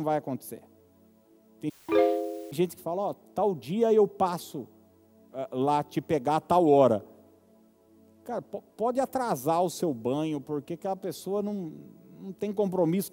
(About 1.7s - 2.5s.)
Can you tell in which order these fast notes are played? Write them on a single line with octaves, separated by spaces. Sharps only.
E4 G#4 C5 F5